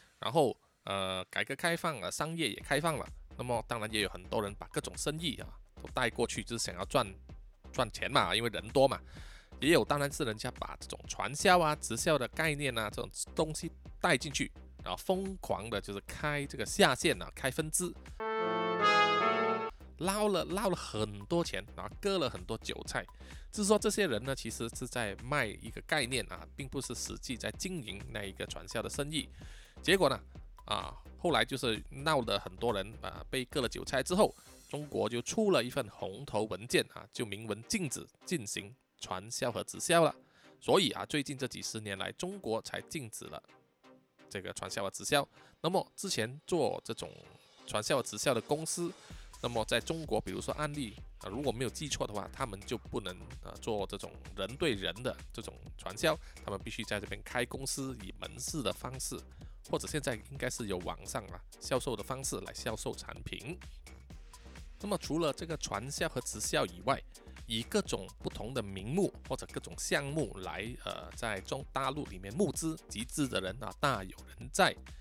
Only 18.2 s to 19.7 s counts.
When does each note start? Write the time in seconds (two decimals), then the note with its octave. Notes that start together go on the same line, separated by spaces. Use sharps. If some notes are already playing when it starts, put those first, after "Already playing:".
Already playing: A3 A4
18.41 A2 F3
18.80 G#2 E3 G#3 G#4
19.18 A#2 F#3 A3 A4